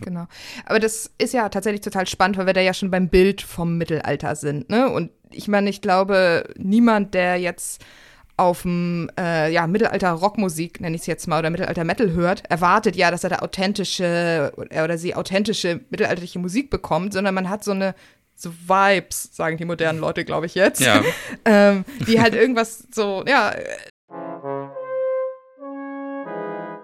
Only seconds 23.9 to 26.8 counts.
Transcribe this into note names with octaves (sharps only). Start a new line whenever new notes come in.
C#3 E3 F3
C#3
C5
C#4 C#5
E3 F3 G#3 D#4 G#4 B4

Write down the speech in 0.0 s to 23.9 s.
Genau. Aber das ist ja tatsächlich total spannend, weil wir da ja schon beim Bild vom Mittelalter sind. Ne? Und ich meine, ich glaube, niemand, der jetzt auf dem äh, ja, Mittelalter-Rockmusik, nenne ich es jetzt mal, oder Mittelalter-Metal hört, erwartet ja, dass er da authentische oder sie authentische mittelalterliche Musik bekommt, sondern man hat so eine so Vibes, sagen die modernen Leute, glaube ich jetzt, ja. ähm, die halt irgendwas so, ja,